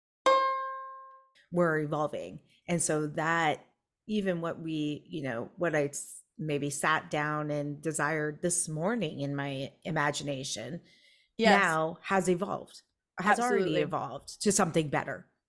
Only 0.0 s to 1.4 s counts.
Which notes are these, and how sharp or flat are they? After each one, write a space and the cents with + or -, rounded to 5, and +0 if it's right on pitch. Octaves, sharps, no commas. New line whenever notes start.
C5 +30